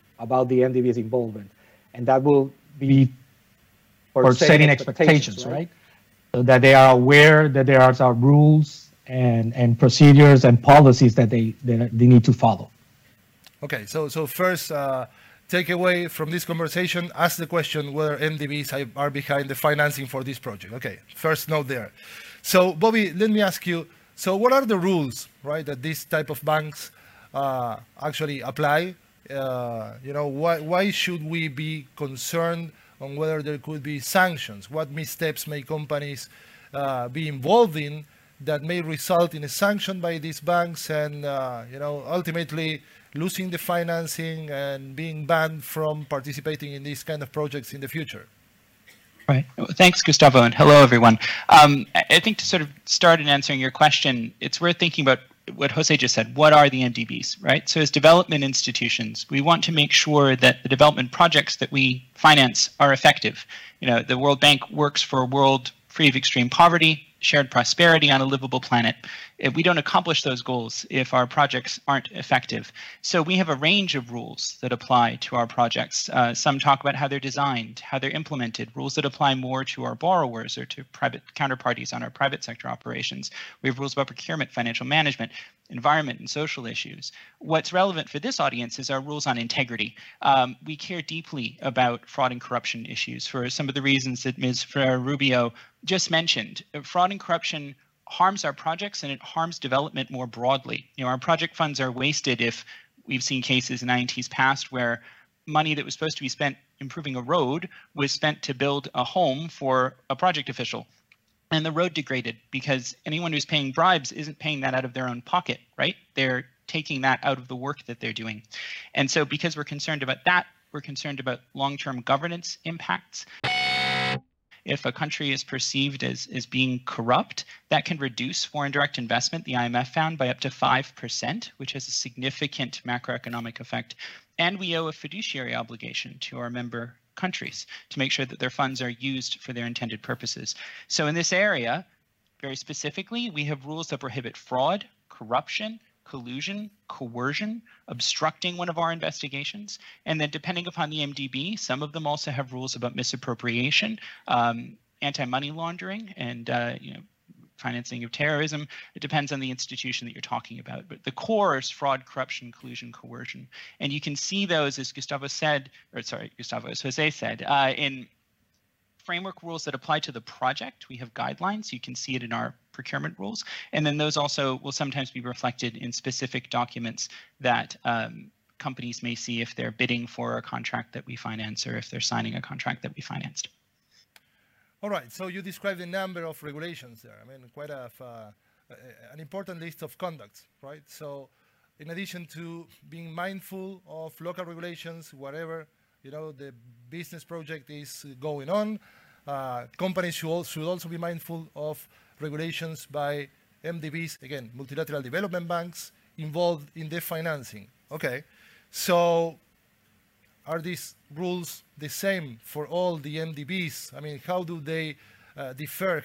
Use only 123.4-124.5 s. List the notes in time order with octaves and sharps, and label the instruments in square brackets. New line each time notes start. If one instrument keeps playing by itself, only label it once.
[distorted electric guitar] C2 F#5